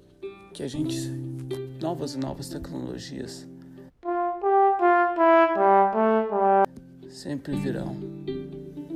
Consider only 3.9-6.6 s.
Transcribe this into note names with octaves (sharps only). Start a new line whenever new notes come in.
F4
G4
F4
E4
G3
A3
G3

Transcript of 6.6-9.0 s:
sempre virão.